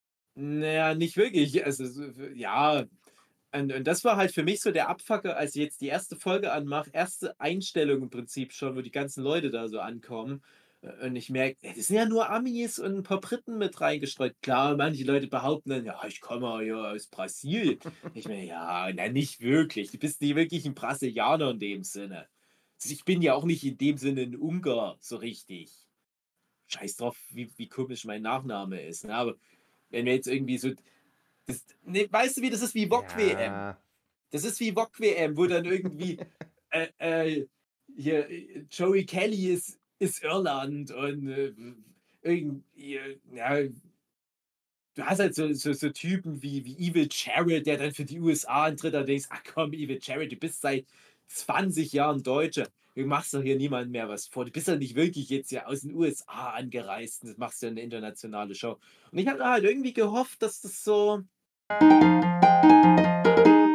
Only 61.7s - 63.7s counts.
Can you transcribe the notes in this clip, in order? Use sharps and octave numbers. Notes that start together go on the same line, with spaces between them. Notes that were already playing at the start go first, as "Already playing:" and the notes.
Already playing: G#3
D#4
G5
F3 F5
F3
G#3 G5
D#4
G#5
F3
D#5
F3
G#3 A#4
A#4
D#4 G#4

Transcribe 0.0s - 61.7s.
naja, nicht wirklich. Also, ja, und, und, das war halt für mich so der Abfucker, als ich jetzt die erste Folge anmache, erste Einstellung im Prinzip schon, wo die ganzen Leute da so ankommen. Und ich merke, es sind ja nur Amis und ein paar Briten mit reingestreut. Klar, manche Leute behaupten dann, ja, ich komme ja aus Brasilien. Ich meine, ja, na, nicht wirklich. Du bist nicht wirklich ein Brasilianer in dem Sinne. ich bin ja auch nicht in dem Sinne ein Ungar so richtig. Scheiß drauf, wie, wie komisch mein Nachname ist. Ne? Aber wenn wir jetzt irgendwie so. Das, ne, weißt du, wie das ist wie Wok WM? Ja. Das ist wie Wok WM, wo dann irgendwie äh, äh, hier Joey Kelly ist, ist Irland und äh, irgendwie, ja, du hast halt so, so, so, Typen wie, wie Evil Jared, der dann für die USA antritt, da denkst, ach komm, Evil Jared, du bist seit 20 Jahren Deutsche. Du machst doch hier niemand mehr was vor. Du bist ja nicht wirklich jetzt ja aus den USA angereist und das machst du eine internationale Show. Und ich hatte halt irgendwie gehofft, dass das so